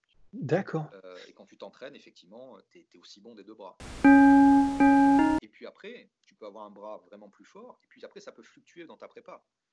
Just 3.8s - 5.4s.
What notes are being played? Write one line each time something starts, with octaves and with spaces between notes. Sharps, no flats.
C#4
C#4
D#4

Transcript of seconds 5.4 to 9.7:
Et puis après, tu peux avoir un bras vraiment plus fort. Et puis après, ça peut fluctuer dans ta prépa.